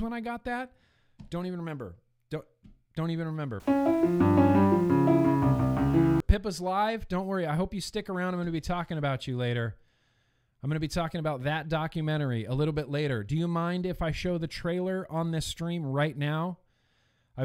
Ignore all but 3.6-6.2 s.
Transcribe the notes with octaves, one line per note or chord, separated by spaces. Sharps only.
C#4
E4
F3
G2
C#4
G3
F3
C#3
E4
C#3
C2
C2
C#2
E3